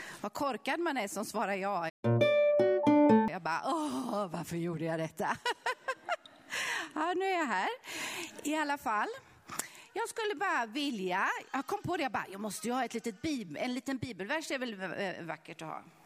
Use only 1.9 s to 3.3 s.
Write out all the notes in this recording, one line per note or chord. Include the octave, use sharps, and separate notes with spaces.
A#2
D5
F#4
D4
A3